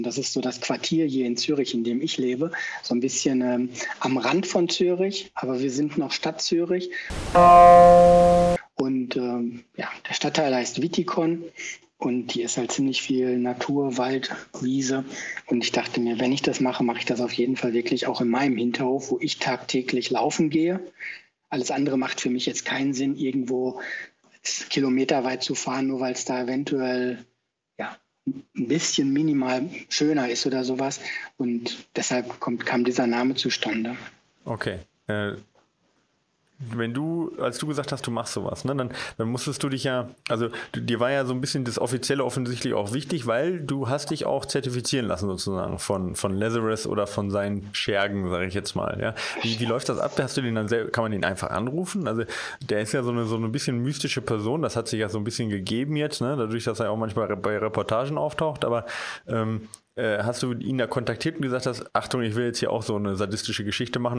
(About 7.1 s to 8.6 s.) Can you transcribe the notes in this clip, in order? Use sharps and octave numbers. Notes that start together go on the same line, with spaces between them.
F3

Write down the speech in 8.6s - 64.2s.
Und ähm, ja, der Stadtteil heißt Vitikon. Und hier ist halt ziemlich viel Natur, Wald, Wiese. Und ich dachte mir, wenn ich das mache, mache ich das auf jeden Fall wirklich auch in meinem Hinterhof, wo ich tagtäglich laufen gehe. Alles andere macht für mich jetzt keinen Sinn, irgendwo kilometerweit zu fahren, nur weil es da eventuell ein bisschen minimal schöner ist oder sowas. Und deshalb kommt, kam dieser Name zustande. Okay. Äh, wenn du, als du gesagt hast, du machst sowas, ne, dann, dann musstest du dich ja, also dir war ja so ein bisschen das Offizielle offensichtlich auch wichtig, weil du hast dich auch zertifizieren lassen sozusagen von, von Lazarus oder von seinen Schergen, sage ich jetzt mal. Ja. Wie, wie läuft das ab? Hast du den dann selber, kann man den einfach anrufen? Also der ist ja so eine, so eine bisschen mystische Person, das hat sich ja so ein bisschen gegeben jetzt, ne, dadurch, dass er auch manchmal bei Reportagen auftaucht, aber ähm, äh, hast du ihn da kontaktiert und gesagt hast, Achtung, ich will jetzt hier auch so eine sadistische Geschichte machen?